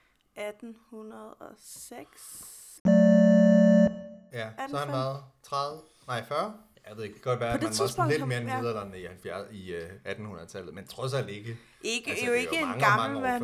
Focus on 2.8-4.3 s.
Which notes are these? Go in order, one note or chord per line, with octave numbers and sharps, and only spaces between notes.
F#3 A3 D5